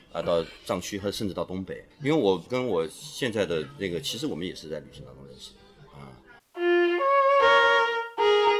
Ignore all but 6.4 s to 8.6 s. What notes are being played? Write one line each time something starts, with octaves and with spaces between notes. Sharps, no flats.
F4
C#5
A#4
G#4 A#4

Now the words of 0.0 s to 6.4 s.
啊，到藏区和甚至到东北，因为我跟我现在的那个，其实我们也是在旅行当中认识的啊。